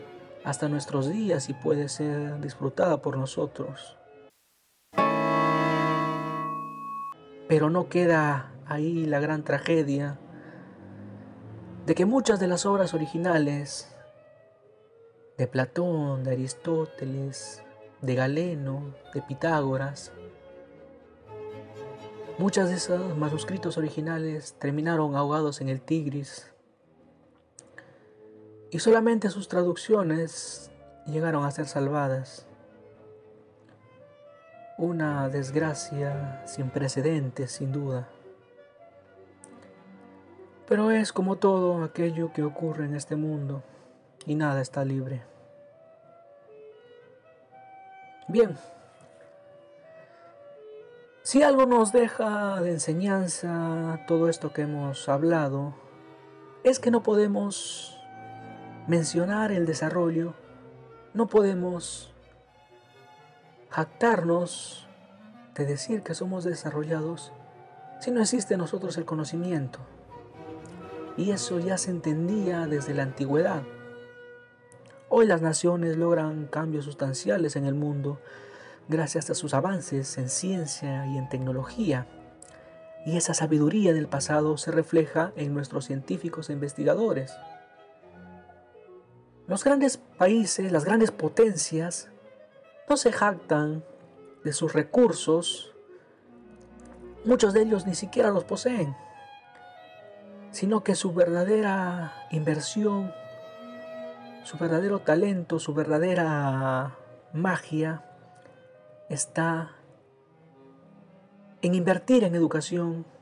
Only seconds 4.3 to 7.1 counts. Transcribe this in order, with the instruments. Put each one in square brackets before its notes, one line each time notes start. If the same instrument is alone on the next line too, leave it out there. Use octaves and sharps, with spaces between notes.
[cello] D#3 E4 [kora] A3 C#4 [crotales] C#6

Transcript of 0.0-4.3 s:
hasta nuestros días y puede ser disfrutada por nosotros.